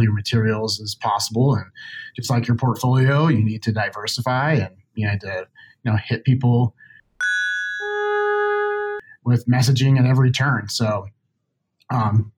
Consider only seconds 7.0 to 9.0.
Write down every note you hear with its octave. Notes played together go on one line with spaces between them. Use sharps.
F#6 G#6
G#4